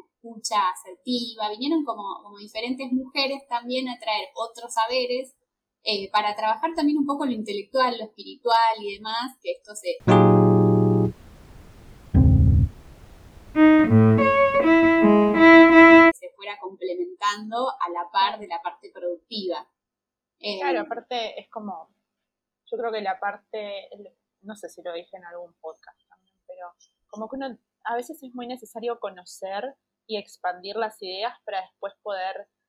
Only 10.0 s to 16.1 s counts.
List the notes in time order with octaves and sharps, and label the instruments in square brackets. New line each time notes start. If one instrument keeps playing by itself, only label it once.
[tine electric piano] A#2 F#3 D#4 F4 G4 G#4
[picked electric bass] E1 C#2 G#2 C4
[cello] D#4
A2
C#5
E4
G#3
E4
E4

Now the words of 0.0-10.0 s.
escucha asertiva, vinieron como, como, diferentes mujeres también a traer otros saberes eh, para trabajar también un poco lo intelectual, lo espiritual y demás, que esto se,